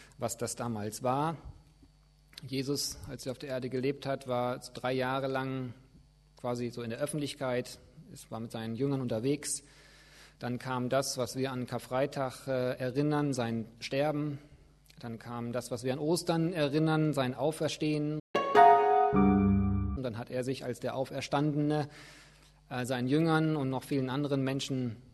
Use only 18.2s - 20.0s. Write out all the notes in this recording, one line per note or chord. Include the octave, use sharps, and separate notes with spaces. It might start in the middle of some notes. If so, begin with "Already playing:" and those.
C#5
G#4 F5 F#5 A#5 D#6
C#2 G2 D6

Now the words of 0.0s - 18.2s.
was das damals war. Jesus, als er auf der Erde gelebt hat, war drei Jahre lang quasi so in der Öffentlichkeit, es war mit seinen Jüngern unterwegs. Dann kam das, was wir an Karfreitag äh, erinnern, sein Sterben. Dann kam das, was wir an Ostern erinnern, sein Auferstehen.